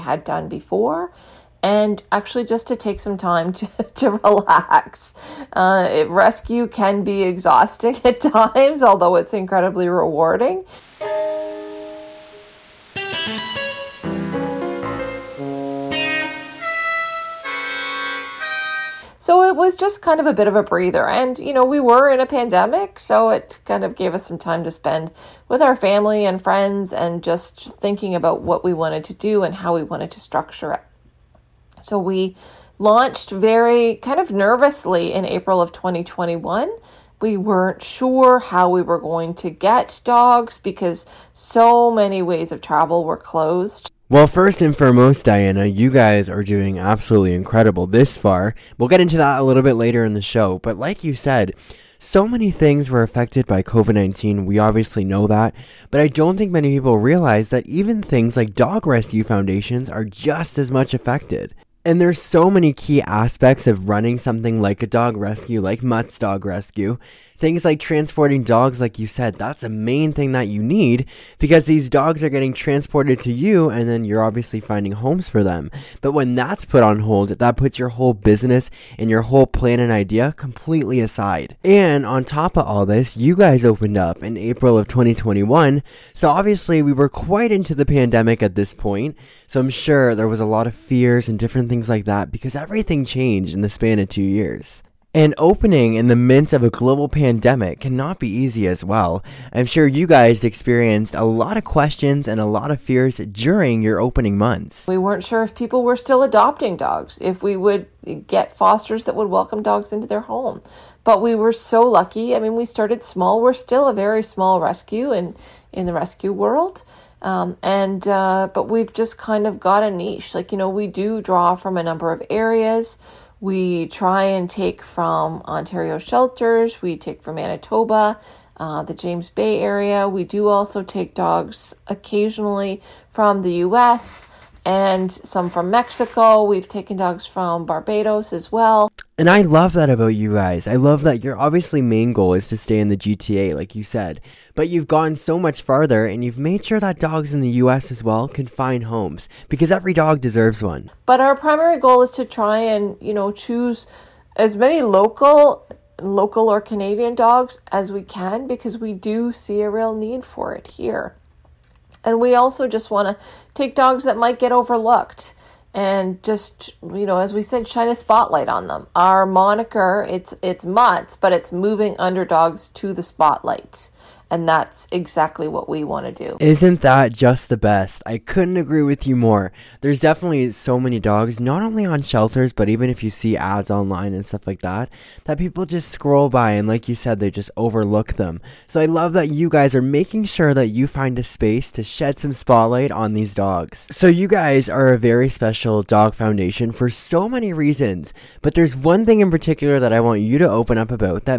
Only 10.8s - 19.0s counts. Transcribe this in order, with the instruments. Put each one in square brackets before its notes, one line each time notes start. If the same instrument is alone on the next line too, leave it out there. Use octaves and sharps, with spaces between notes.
[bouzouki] D#4 G#4 A5
[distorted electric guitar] G4
E4
A3
B5
C#5
[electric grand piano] F2 E3 G3
[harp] C#4 B4
[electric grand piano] F4
A1 C6
C5
[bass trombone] C#3
[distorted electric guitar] D#4
[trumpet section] E5
C#4 G4 A4 B4 C5 C#6
D#5 G5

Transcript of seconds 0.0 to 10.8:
had done before and actually just to take some time to, to relax. Uh, rescue can be exhausting at times, although it's incredibly rewarding.